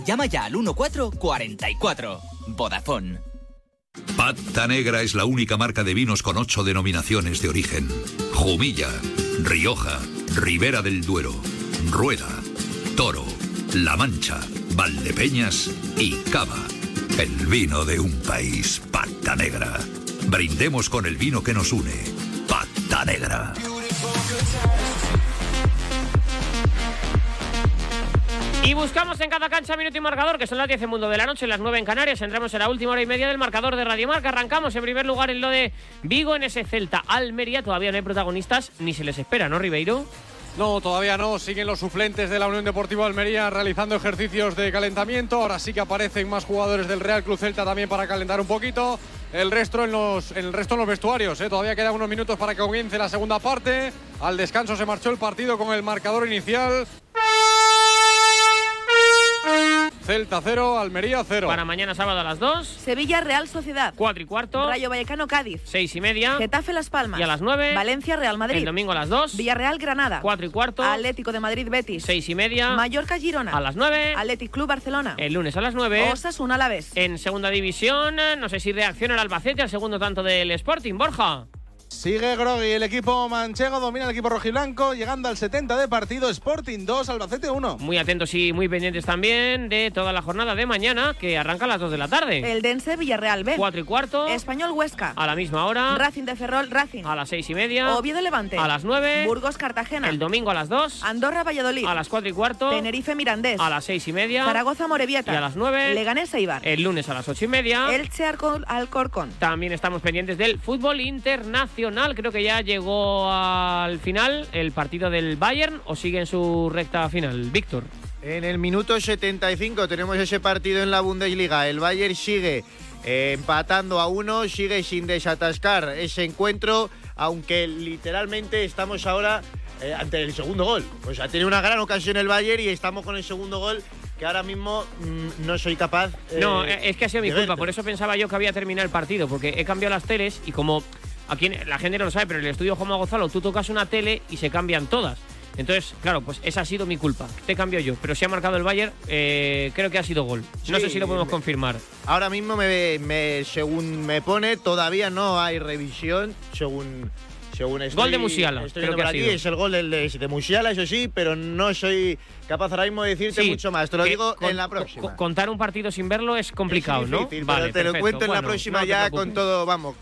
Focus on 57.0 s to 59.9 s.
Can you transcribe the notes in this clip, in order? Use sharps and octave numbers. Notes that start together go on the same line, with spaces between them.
A4
A#4
D#4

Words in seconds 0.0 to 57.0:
Llama ya al 1444. Vodafone. Pata Negra es la única marca de vinos con ocho denominaciones de origen. Jumilla, Rioja, Ribera del Duero, Rueda, Toro, La Mancha, Valdepeñas y Cava. El vino de un país, Pata Negra. Brindemos con el vino que nos une, Pata Negra. Y buscamos en cada cancha minuto y marcador, que son las 10 en mundo de la noche, las 9 en Canarias. Entramos en la última hora y media del marcador de Radio Marca. Arrancamos en primer lugar en lo de Vigo, en ese Celta Almería. Todavía no hay protagonistas, ni se les espera, ¿no, Ribeiro? No, todavía no. Siguen los suplentes de la Unión Deportiva Almería realizando ejercicios de calentamiento. Ahora sí que aparecen más jugadores del Real Club Celta también para calentar un poquito. El resto en los, el resto en los vestuarios. ¿eh? Todavía quedan unos minutos para que comience la segunda parte. Al descanso se marchó el partido con el marcador inicial.